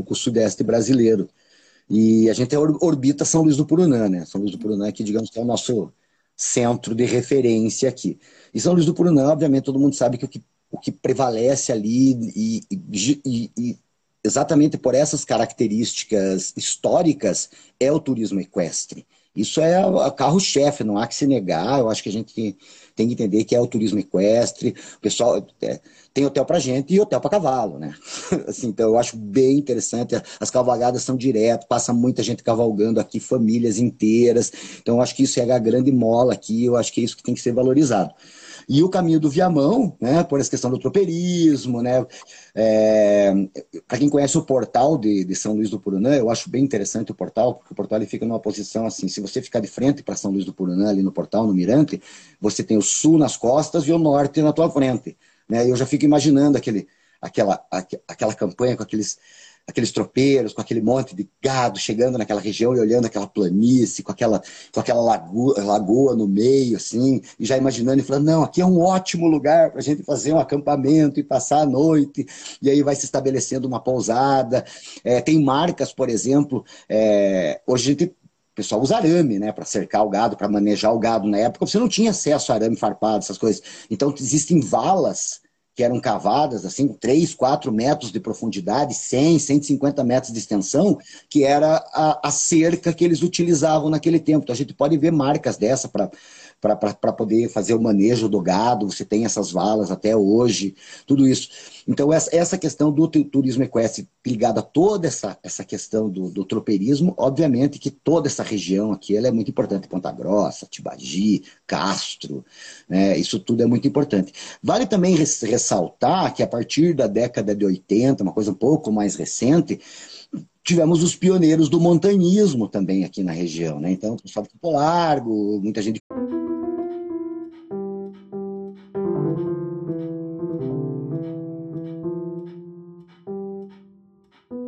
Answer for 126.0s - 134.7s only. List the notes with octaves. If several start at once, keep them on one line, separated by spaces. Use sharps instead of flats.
C4
B3
E4
E4
F4
F4
E4
G3
G3
G3
F3
D3
E3
F3
F3
E3
F3
E3
C3
D3
E3
E3
F3
G3
B3